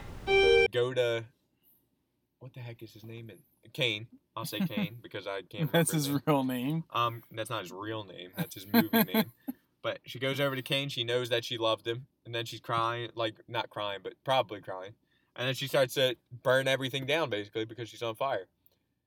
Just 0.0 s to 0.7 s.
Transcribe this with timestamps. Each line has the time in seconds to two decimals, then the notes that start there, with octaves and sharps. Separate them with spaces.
0.27 G4 G5
0.43 A#4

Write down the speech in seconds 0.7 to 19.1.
go to, what the heck is his name? In Kane. I'll say Kane because I can't. Remember That's his real name. Um, that's not his real name. That's his movie name. But she goes over to Kane. She knows that she loved him, and then she's crying, like not crying, but probably crying. And then she starts to burn everything down, basically, because she's on fire.